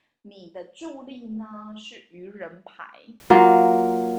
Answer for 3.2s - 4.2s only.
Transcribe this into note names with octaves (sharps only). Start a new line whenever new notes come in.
F#3 A#3 F4